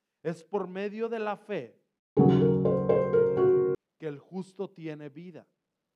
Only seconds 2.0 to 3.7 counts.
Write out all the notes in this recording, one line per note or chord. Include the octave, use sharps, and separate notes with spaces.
D#2 C#3 F#3 G#4
A#4
C5
C5
A#4
F#4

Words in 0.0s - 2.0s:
es por medio de la fe